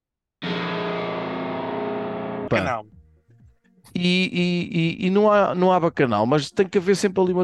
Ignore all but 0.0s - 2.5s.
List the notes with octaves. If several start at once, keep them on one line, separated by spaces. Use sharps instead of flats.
F2 G#3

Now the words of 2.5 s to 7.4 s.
bacanal. E, e, e, não há, não há bacanal, mas tem que haver sempre ali uma